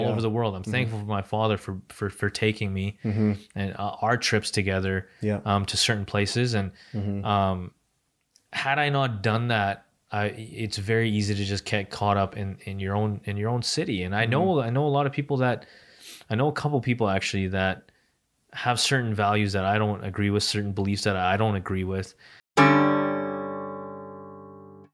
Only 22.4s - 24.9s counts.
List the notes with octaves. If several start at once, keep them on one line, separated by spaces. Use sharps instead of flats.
G2 D3 G3 C#4